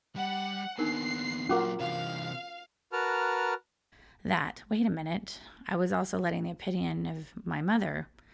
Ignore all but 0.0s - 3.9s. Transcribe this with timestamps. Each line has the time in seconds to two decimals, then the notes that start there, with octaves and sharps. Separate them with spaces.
0.16 G3 F#5
0.79 D#2 B3 D4 D#4 A#4 C7
1.49 A#2 F#3 C#4 F4 F#4 A#4 F#5 D6
1.80 C3 E3 F5
2.93 F#4 A#4 B4 A5 A#5 F6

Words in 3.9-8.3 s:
that wait a minute, I was also letting the opinion of my mother